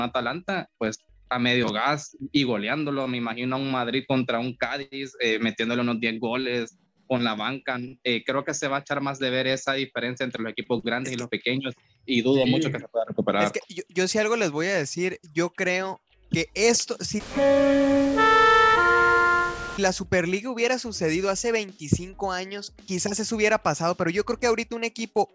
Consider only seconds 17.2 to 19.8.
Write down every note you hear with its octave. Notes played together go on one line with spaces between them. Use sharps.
C#4 D5
A4 A#4
F4